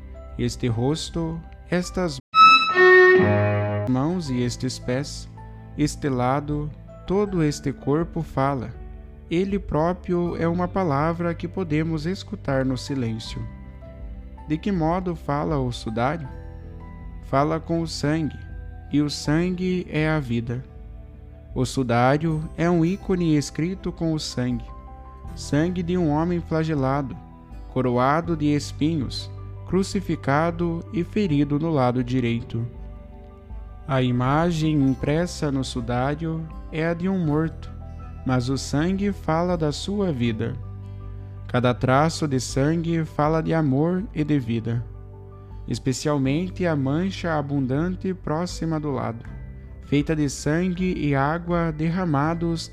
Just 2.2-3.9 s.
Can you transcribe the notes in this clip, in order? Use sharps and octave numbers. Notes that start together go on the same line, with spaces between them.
E6
F#4
G#2